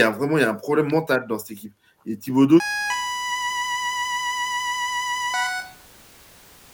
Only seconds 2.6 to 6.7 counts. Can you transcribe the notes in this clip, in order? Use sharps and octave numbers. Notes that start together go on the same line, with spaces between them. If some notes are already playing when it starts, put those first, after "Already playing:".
Already playing: G#5
B5
F#5